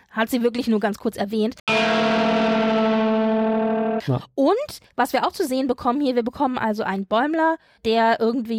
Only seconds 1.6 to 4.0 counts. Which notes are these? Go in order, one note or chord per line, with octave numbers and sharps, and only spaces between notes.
A3 A#3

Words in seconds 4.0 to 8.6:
Ja. Und was wir auch zu sehen bekommen hier, wir bekommen also einen Bäumler, der irgendwie